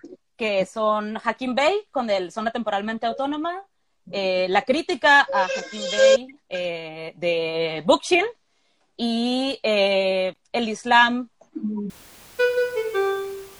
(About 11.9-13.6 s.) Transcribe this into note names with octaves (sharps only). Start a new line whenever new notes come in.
B4
B4
A4
G4